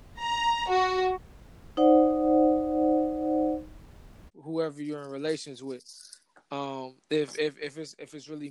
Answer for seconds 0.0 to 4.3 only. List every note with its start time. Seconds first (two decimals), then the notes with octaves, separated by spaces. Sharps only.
0.21 A#5
0.69 F#4
1.77 D#4 C5 D5 F#5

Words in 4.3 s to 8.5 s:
whoever you're in relations with. Um if if if it's if it's really